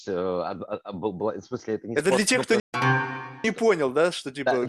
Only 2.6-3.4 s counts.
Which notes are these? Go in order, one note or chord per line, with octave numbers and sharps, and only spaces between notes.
B2
C3